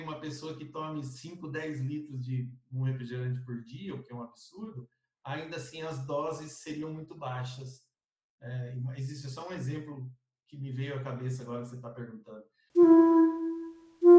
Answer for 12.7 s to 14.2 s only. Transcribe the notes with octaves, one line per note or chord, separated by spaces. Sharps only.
F4
E4
F4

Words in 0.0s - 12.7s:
uma pessoa que tome 5, 10 litros de um refrigerante por dia, o que é um absurdo, ainda assim as doses seriam muito baixas. É, existe só um exemplo que me veio à cabeça agora que você está perguntando.